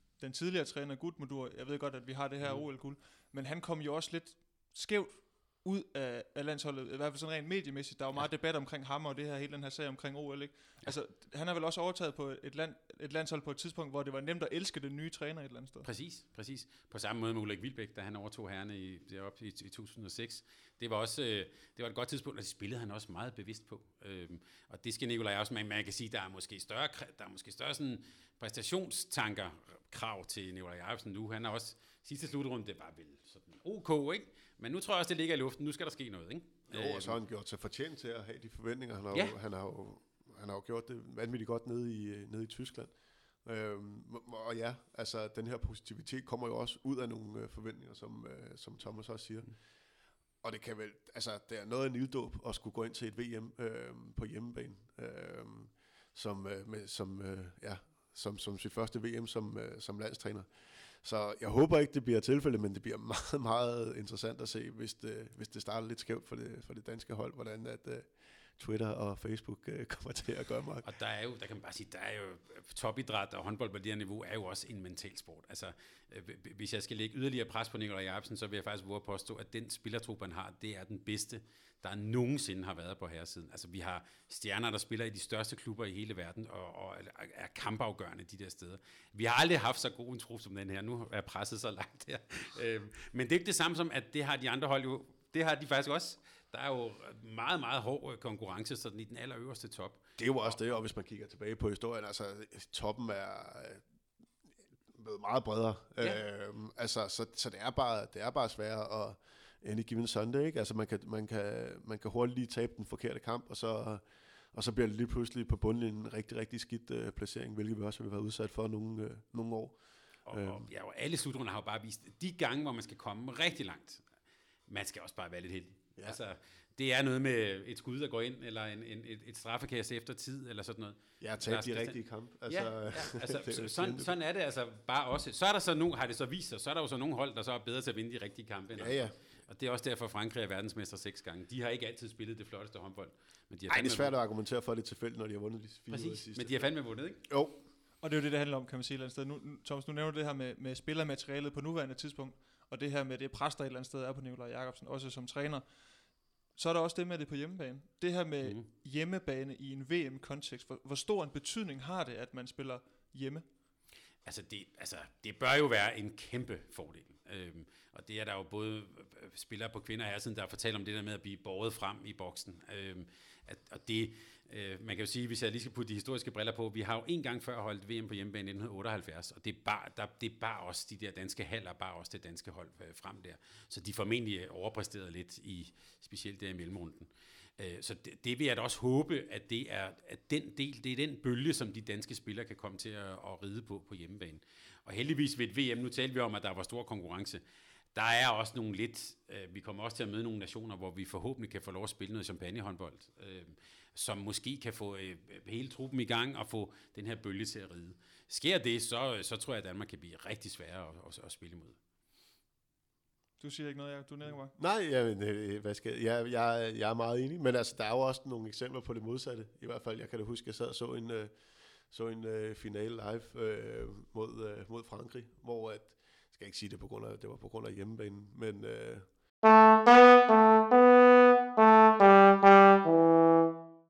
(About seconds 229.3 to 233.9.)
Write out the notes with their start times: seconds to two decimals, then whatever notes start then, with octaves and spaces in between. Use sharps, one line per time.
229.44 A3
229.87 B3
230.29 A3
230.72 B3
231.58 A3
232.01 G3
232.43 G3
232.86 E3